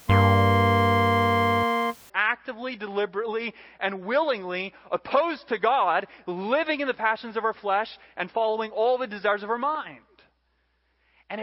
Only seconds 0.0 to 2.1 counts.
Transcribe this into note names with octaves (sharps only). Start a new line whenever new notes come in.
G2 A#3 C6